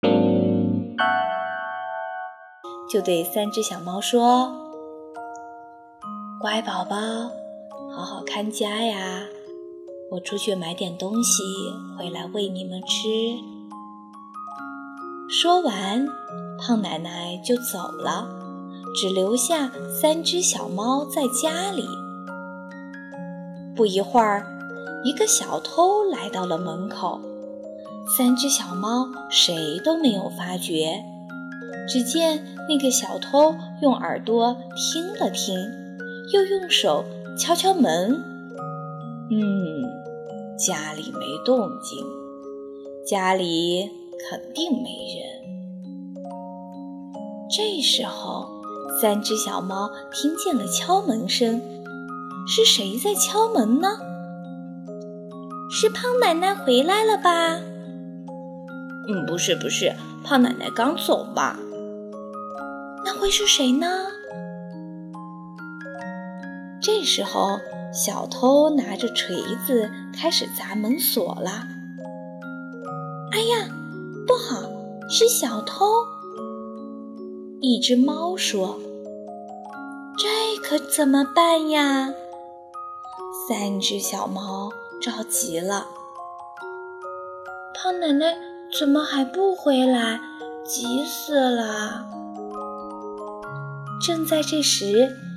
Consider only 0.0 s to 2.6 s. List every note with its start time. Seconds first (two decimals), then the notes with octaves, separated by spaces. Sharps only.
0.03 G#2 F#3 A#3 C4 D4
0.98 E5 F#5 A5 C#6 F#6 G6